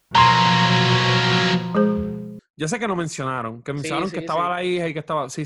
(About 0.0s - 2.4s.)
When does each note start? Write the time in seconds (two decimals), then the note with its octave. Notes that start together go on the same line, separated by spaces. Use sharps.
0.15 B2 F3 F#3 A#3 A#5 C6
1.75 G#3 G#4 C5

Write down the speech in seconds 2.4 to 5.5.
Yo sé que lo mencionaron, que mencionaron que estaba la hija y que estaba, sí,